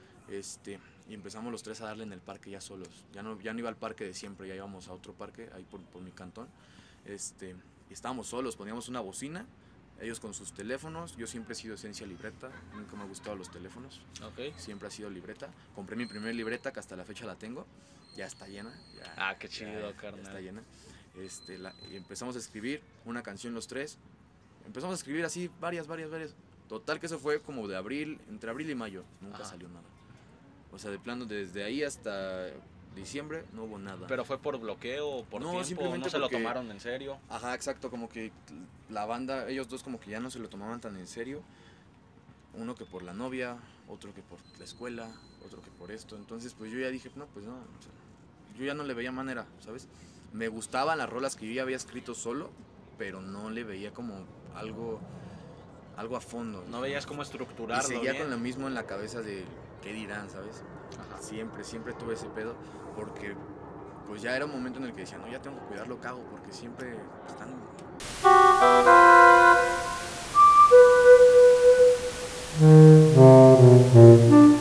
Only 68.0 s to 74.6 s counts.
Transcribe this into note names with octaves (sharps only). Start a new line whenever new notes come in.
F#4 G4
B3 E5 G5 D6
F4 B4 C5
D6
B4
B4
D#3
C3
B2
A#2
D4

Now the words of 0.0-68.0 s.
este, y empezamos los tres a darle en el parque ya solos. Ya no, ya no iba al parque de siempre, ya íbamos a otro parque, ahí por, por mi cantón. Este, y estábamos solos, poníamos una bocina, ellos con sus teléfonos. Yo siempre he sido esencia libreta, nunca me han gustado los teléfonos Ok. siempre ha sido libreta. Compré mi primer libreta que hasta la fecha la tengo. Ya está llena. ya- Ah, qué ya- chido, ya carnal. está llena. Este, la- y empezamos a escribir una canción los tres. Empezamos a escribir así varias, varias, varias. Total que eso fue como de abril, entre abril y mayo. Nunca Ajá. salió nada. O sea, de plano desde ahí hasta diciembre no hubo nada. Pero fue por bloqueo, por No, tiempo, simplemente no se porque- lo tomaron en serio. Ajá, exacto, como que la banda, ellos dos como que ya no se lo tomaban tan en serio. Uno que por la novia, otro que por la escuela, otro que por esto. Entonces, pues yo ya dije, no, pues no. o sea, yo ya no le veía manera, ¿sabes? Me gustaban las rolas que yo ya había escrito solo, pero no le veía como algo, algo a fondo. No veías cómo Y estructurarlo seguía bien. con lo mismo en la cabeza de qué dirán, ¿sabes? Ajá. Siempre, siempre tuve ese pedo porque pues ya era un momento en el que decía, no, ya tengo que cuidar lo que hago porque siempre están